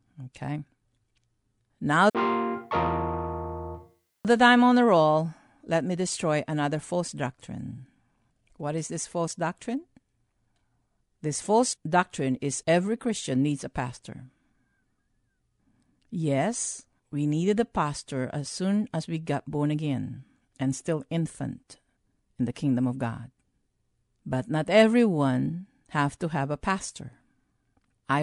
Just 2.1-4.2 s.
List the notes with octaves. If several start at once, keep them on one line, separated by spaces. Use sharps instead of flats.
A#3 F4 G4 C6 F6
E2 F4 A#4 D#5 A5 C#6